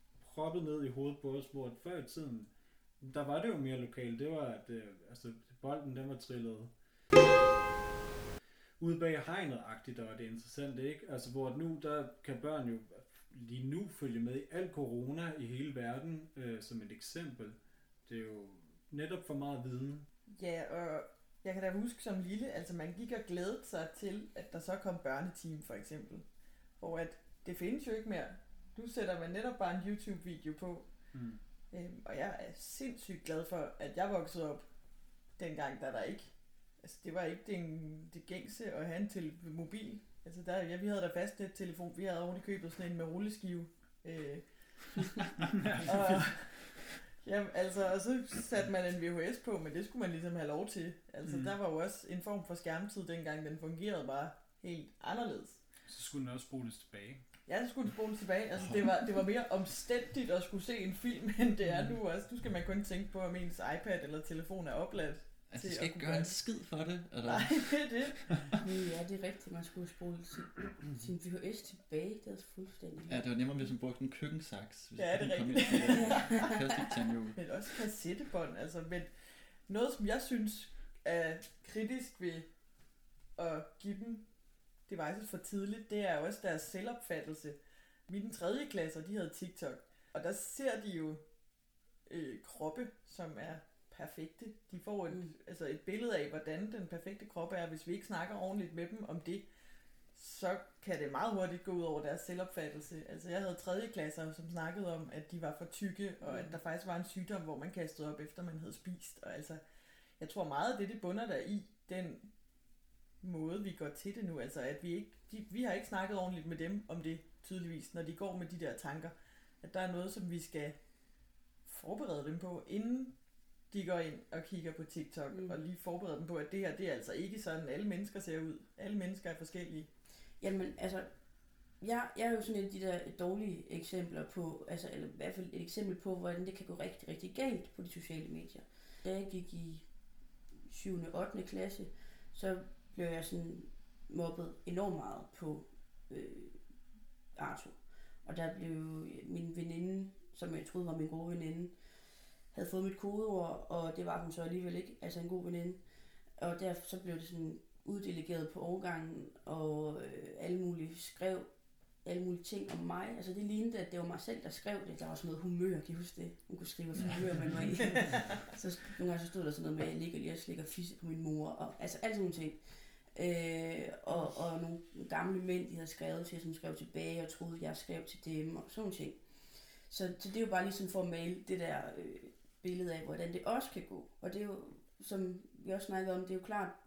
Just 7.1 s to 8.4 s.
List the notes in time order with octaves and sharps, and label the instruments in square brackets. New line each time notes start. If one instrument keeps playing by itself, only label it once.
[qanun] G#4 C5